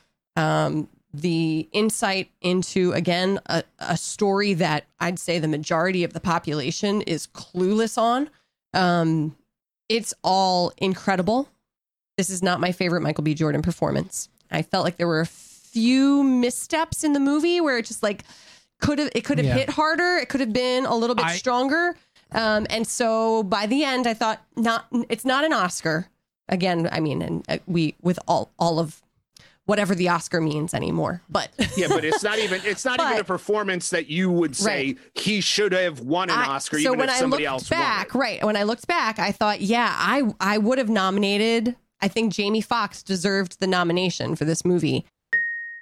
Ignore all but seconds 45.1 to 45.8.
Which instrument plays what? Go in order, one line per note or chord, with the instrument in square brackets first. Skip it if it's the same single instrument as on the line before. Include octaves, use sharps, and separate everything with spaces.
[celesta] A#6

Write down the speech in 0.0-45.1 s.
um, the insight into again a, a story that I'd say the majority of the population is clueless on. Um, it's all incredible. This is not my favorite Michael B. Jordan performance. I felt like there were a few missteps in the movie where it just like could have it could have Yeah. hit harder. It could have been a little bit I- stronger. Um, and so by the end, I thought not. It's not an Oscar. Again, I mean, and uh, we with all all of whatever the Oscar means anymore. But Yeah, but it's not even it's not even a performance that you would say Right. he should have won an I- Oscar so even when if I looked else back, won. right? When I looked back, I thought, yeah, I I would have nominated. I think Jamie Foxx deserved the nomination for this movie.